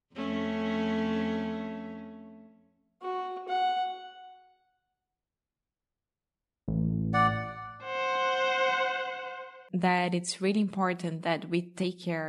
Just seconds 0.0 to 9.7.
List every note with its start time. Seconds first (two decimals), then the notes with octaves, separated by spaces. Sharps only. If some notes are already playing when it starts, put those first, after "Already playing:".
0.15 F2 A3 C#4
3.02 F#4
3.48 F#5
6.68 A1
7.14 D5 F#5
7.84 C5 F#5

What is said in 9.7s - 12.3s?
that it's really important that we take care